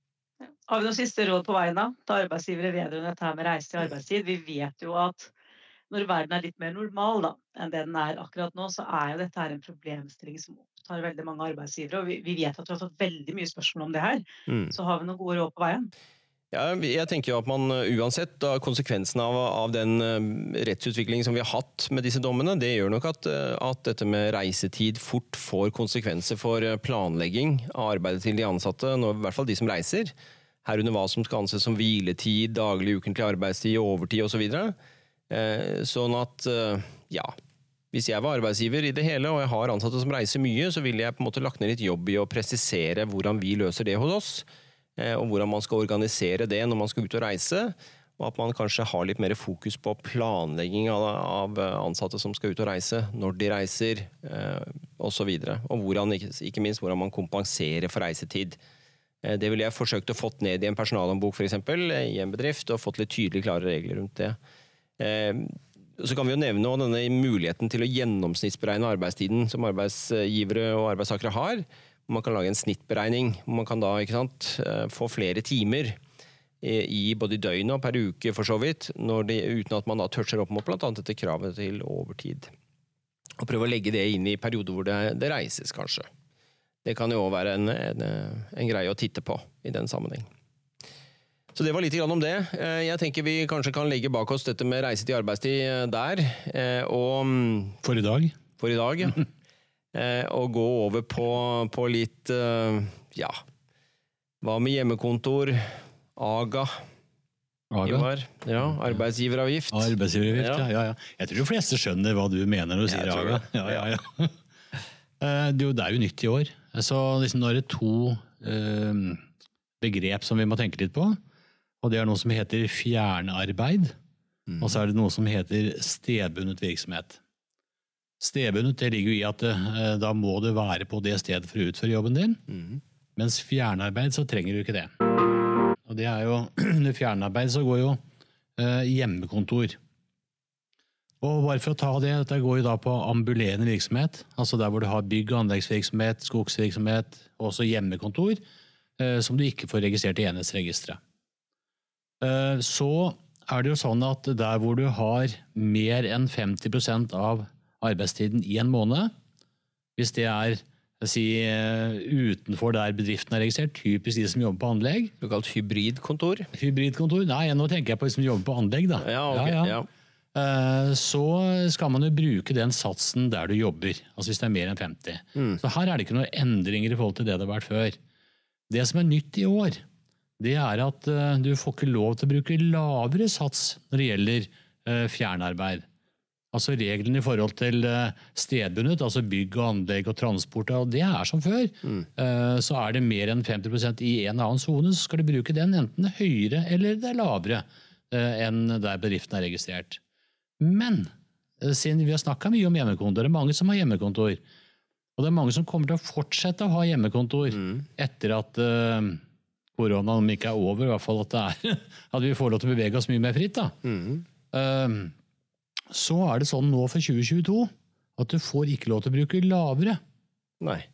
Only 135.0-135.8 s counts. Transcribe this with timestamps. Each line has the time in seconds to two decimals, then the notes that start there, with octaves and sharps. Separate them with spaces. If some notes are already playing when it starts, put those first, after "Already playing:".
Already playing: A#2 G3 A#3 E6
135.18 A#2 D#6
135.56 G3 A#3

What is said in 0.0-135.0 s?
Har vi noen siste råd på veien da, til arbeidsgivere vedrørende dette med reise til arbeidstid? Vi vet jo at når verden er litt mer normal da, enn det den er akkurat nå, så er jo dette her en problemstilling som opptar veldig mange arbeidsgivere. Og vi, vi vet at vi har fått veldig mye spørsmål om det her. Mm. Så har vi noen gode råd på veien? Ja, jeg tenker jo at man uh, uansett, da, konsekvensen av, av, den uh, rettsutviklingen som vi har hatt med disse dommene, det gjør nok at, uh, at, dette med reisetid fort får konsekvenser for planlegging av arbeidet til de ansatte, når, i hvert fall de som reiser herunder hva som skal anses som hviletid, daglig ukentlig arbeidstid, overtid osv. Så eh, sånn at, eh, ja Hvis jeg var arbeidsgiver i det hele, og jeg har ansatte som reiser mye, så ville jeg på en måte lagt ned litt jobb i å presisere hvordan vi løser det hos oss, eh, og hvordan man skal organisere det når man skal ut og reise. Og at man kanskje har litt mer fokus på planlegging av ansatte som skal ut og reise, når de reiser, osv. Og, så og hvordan, ikke minst hvordan man kompenserer for reisetid. Eh, det ville jeg forsøkt å fått ned i en personalhåndbok f.eks. Eh, i en bedrift, og fått litt tydelige, klare regler rundt det. Eh, så kan vi jo nevne denne muligheten til å gjennomsnittsberegne arbeidstiden som arbeidsgivere og arbeidstakere har. Man kan lage en snittberegning. Man kan da sant, få flere timer i både døgnet og per uke, for så vidt, de, uten at man da toucher opp mot bl.a. dette kravet til overtid. Og prøve å legge det inn i perioder hvor det, det reises, kanskje. Det kan jo òg være en, en, en, greie å titte på i den sammenheng. Så det var litt om det. Eh, jeg tenker vi kanskje kan legge bak oss dette med reise til arbeidstid eh, der. Eh, og mm, For i dag? For i dag, ja. Og gå over på, på litt ja Hva med hjemmekontor? AGA? Aga? Ja, arbeidsgiveravgift. Arbeidsgiveravgift, ja. ja, ja. Jeg tror de fleste skjønner hva du mener når du sier AGA. Ja, ja, ja. Det er jo nytt i år. Så liksom, nå er det to eh, begrep som vi må tenke litt på. Og det er noe som heter fjernarbeid. Mm. Og så er det noe som heter stedbundet virksomhet. Stedbundet det ligger jo i at eh, da må du være på det stedet for å utføre jobben din. Mm. Mens fjernarbeid så trenger du ikke det.